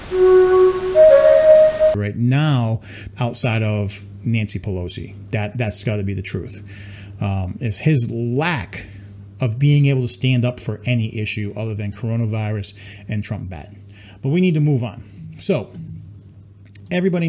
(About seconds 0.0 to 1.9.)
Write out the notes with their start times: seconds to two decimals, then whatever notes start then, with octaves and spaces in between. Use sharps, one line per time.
0.11 F#4
0.95 D#5
1.09 C#5
1.23 D#5
1.37 D#5